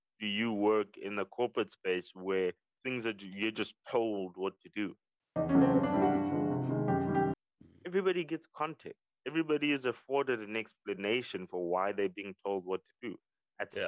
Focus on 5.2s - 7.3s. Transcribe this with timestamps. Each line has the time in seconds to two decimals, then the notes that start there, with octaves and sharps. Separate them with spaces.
5.36 E2 D#4
5.49 C#4
5.55 C#3 F#3 A3
5.62 C4
5.73 G2 C4
5.83 D4
5.92 E3 G3 E4
6.02 F#4
6.12 G2
6.30 D3 F3 G#3
6.50 C3
6.68 D#3 G#3
6.88 F#2 G4
7.07 D#3 G3
7.15 G4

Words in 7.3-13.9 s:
Mm-hmm. Everybody gets context. Everybody is afforded an explanation for why they're being told what to do. At yeah.